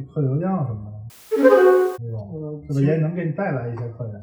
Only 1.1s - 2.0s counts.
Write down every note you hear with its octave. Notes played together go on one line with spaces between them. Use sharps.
A4
C#4
C5
G#4
F#4